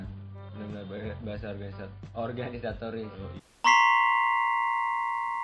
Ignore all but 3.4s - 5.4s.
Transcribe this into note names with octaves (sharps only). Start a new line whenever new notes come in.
A#5 C6 C#6 B6 C7 F7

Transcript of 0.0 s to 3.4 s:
benar bahasa organisat organisatoris Yoi.